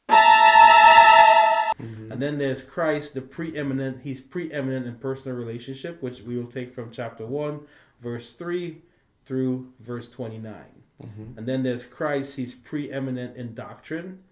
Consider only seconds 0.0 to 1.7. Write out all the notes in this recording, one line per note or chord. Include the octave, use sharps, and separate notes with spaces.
E5 A5 A#5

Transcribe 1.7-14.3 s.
mm-hmm. and then there's christ the preeminent he's preeminent in personal relationship which we will take from chapter one verse three through verse 29 Mm-hmm. And then there's Christ, he's preeminent in doctrine,